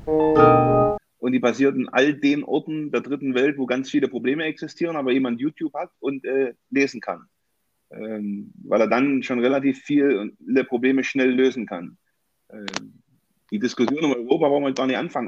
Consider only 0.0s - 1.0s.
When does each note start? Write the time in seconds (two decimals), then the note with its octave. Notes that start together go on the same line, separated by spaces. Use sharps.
0.08 D#3
0.20 A5
0.35 D2 B2 D3 A4 A#4 D#5 G5 D#6
0.67 G#3